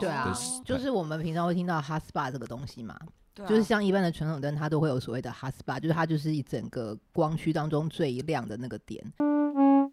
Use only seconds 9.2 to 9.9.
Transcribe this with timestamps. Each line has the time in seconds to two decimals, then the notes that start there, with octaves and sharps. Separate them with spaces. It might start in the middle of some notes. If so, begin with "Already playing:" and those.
Already playing: D4
9.53 C#4